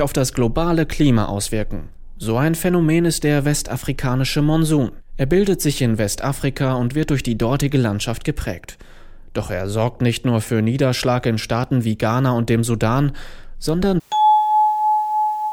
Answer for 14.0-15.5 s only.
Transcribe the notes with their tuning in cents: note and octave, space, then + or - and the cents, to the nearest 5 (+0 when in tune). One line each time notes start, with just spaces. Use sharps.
G#5 +45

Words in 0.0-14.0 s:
auf das globale Klima auswirken. So ein Phänomen ist der westafrikanische Monsun. Er bildet sich in Westafrika und wird durch die dortige Landschaft geprägt. Doch er sorgt nicht nur für Niederschlag in Staaten wie Ghana und dem Sudan, sondern